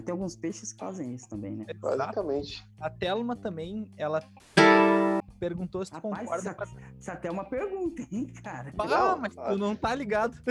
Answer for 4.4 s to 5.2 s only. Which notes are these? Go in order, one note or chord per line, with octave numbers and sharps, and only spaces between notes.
G3 E4 A4 A#4